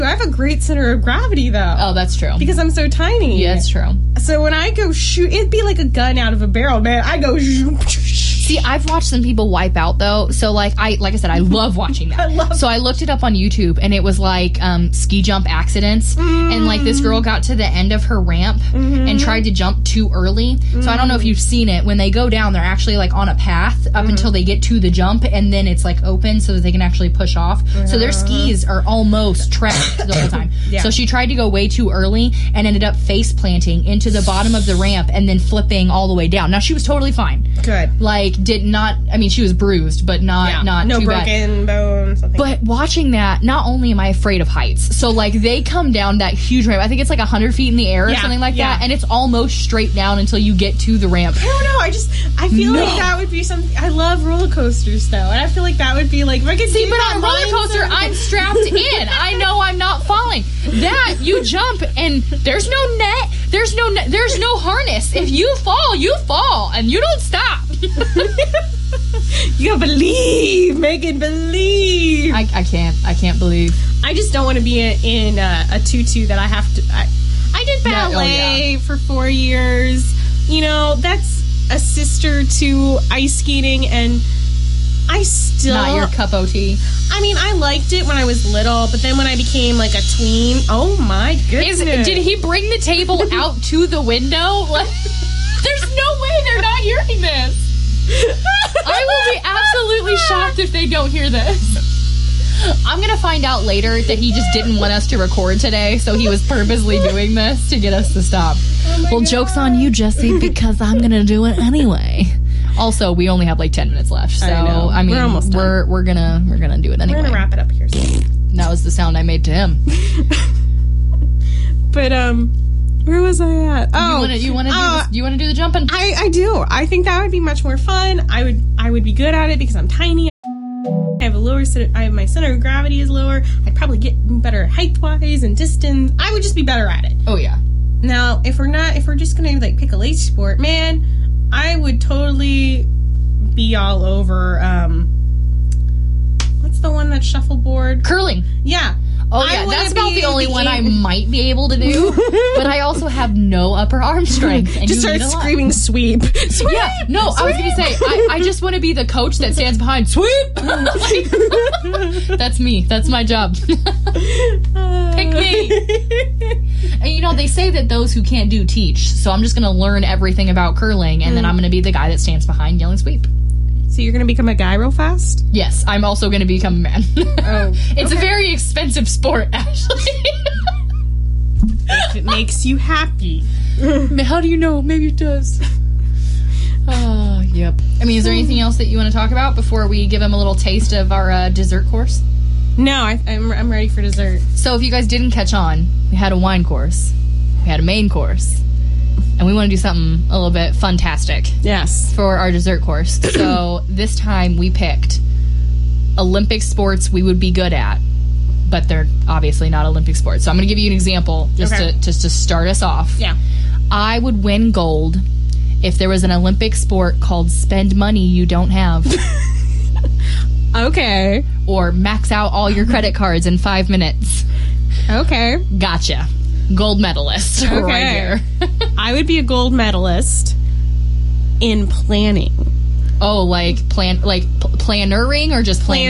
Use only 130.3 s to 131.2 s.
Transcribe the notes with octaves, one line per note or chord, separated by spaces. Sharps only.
B3
E3 G3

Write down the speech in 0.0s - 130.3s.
I have a great center of gravity though. oh, that's true. Because I'm so tiny. yeah, that's true. So when I go shoot, it'd be like a gun out of a barrel, man. I go. See, I've watched some people wipe out though. So like I like I said, I love watching that. I love- so I looked it up on YouTube and it was like um, ski jump accidents. And like this mm. girl got to the end of her ramp and mm-hmm. tried to jump too early. So I don't know if mm. you've seen it. When they go down, they're actually like on a path up mm-hmm. until they get to the jump and then it's like open so that they can actually push off. So their uh. skis are almost trapped the whole time. Yeah. So she tried to go way too early and ended up face planting into the bottom of the ramp and then flipping all the way down. Now she was totally fine Good. like did not i mean she was bruised but not not no too bad broken bones. Something. but watching that not only am i afraid of heights so like they come down that huge ramp i think it's like 100 feet in the air or Yeah, something like yeah. that and it's almost straight down until you get to the ramp I don't know. I just I feel No. like that would be something. I love roller coasters though, and I feel like that would be like I could See, do but that on a roller coaster, mindset- I'm strapped in. I know I'm not falling. That you jump and there's no net, there's no net, there's no harness. If you fall, you fall, and you don't stop. you gotta believe, Megan, believe. I, I can't, I can't believe. I just don't want to be in, in uh, a tutu that I have to. I, I did Yeah, oh, ballet for four years. You know, that's a sister to ice skating, and I still. Not your cup of tea. I mean, I liked it when I was little, but then when I became like a tween, oh my goodness! Is did he bring the table out to the window? Like, there's no way they're not hearing this. I will be absolutely shocked if they don't hear this. I'm gonna find out later that he just didn't want us to record today, so he was purposely doing this to get us to stop. my well, joke's on you, Jesse, because I'm gonna do it anyway. Also, we only have like ten minutes left, so I. I, mean, We're almost done. we're we're gonna we're gonna do it anyway. We're gonna wrap it up here. soon. That was the sound I made to him. But um, where was I at? Oh, You want to you want to do uh, you to do the jumping? I, I do. I think that would be much more fun. I would I would be good at it because I'm tiny.